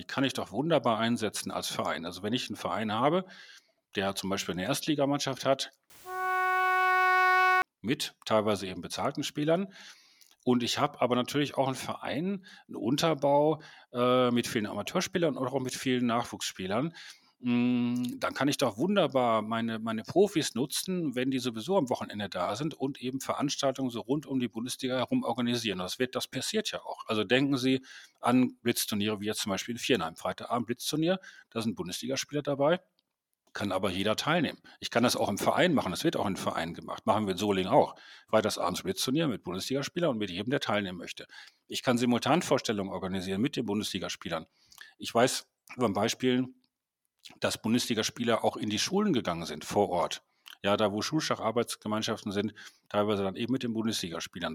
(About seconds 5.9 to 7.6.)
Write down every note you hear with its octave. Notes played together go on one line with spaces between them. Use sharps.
F#4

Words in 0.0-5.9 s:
die kann ich doch wunderbar einsetzen als Verein. Also wenn ich einen Verein habe, der zum Beispiel eine Erstligamannschaft hat,